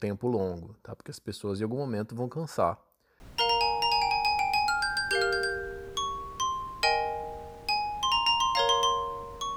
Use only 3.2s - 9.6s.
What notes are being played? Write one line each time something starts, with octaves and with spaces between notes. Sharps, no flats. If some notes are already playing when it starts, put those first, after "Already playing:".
A#4 F5 A#5
A#5
G#5
A#5
G#5
G5
G#5
G#5
G5
G#5
F6
G6
G6
G4 A#4 F5 G6
F6
G6
G6
C#6
C6
A#4 D#5 G5 G#5
G#5
C6
A#5
A#5
C6
A#4 C#5 F5 A#5
C6
C6
C#6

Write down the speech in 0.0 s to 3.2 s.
tempo longo, tá? porque as pessoas em algum momento vão cansar